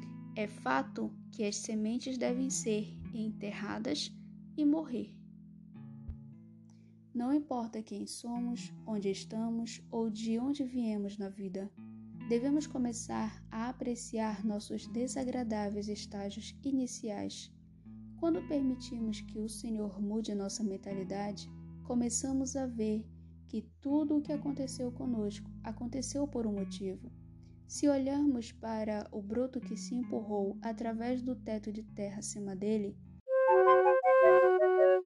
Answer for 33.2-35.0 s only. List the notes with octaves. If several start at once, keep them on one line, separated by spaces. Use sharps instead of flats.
C5
F#4 A5
C5 C6
C5 G#5
C5 F#5
F#4 E5
F#4
F#4 D#5
C#5 D#5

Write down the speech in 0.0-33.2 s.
É fato que as sementes devem ser enterradas e morrer. Não importa quem somos, onde estamos ou de onde viemos na vida, devemos começar a apreciar nossos desagradáveis estágios iniciais. Quando permitimos que o Senhor mude nossa mentalidade, começamos a ver que tudo o que aconteceu conosco aconteceu por um motivo. Se olharmos para o broto que se empurrou através do teto de terra acima dele,